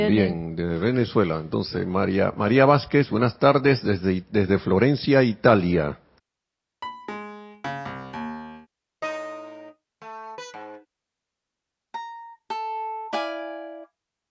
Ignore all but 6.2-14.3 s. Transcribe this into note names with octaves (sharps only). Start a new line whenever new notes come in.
B5
G#3
C#3
C2
D#2
A2 D#4 D#5
A3
B4
G#2
A#5
A4
E4 D5 F5 G#5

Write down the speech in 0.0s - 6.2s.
También desde Venezuela. Entonces, María, María Vázquez, buenas tardes desde, desde Florencia, Italia.